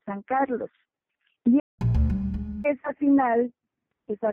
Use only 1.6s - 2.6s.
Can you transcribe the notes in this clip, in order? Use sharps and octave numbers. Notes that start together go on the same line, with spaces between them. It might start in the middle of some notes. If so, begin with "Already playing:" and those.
A#1
D2
G3
G#3